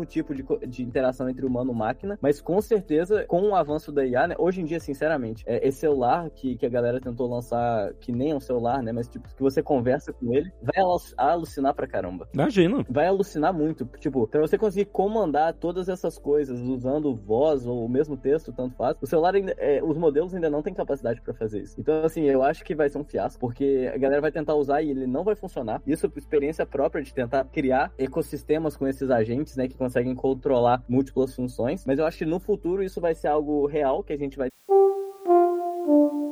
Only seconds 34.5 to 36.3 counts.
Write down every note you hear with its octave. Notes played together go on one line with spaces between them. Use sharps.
G4
F4
D4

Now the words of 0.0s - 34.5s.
tipo de, de interação entre humano e máquina, mas com certeza, com o avanço da IA, né, hoje em dia, sinceramente, é, esse celular que, que a galera tentou lançar, que nem é um celular, né, mas tipo, que você conversa com ele, vai alu- alucinar pra caramba Imagino. vai alucinar muito. Tipo, pra você conseguir comandar todas essas coisas usando voz ou o mesmo texto, tanto faz, o celular ainda, é, os modelos ainda não têm capacidade pra fazer isso. Então, assim, eu acho que vai ser um fiasco, porque a galera vai tentar usar e ele não vai funcionar. Isso por experiência própria de tentar criar ecossistemas com esses agentes, né, que conseguem controlar múltiplas funções. Mas eu acho que no futuro isso vai ser algo real que a gente vai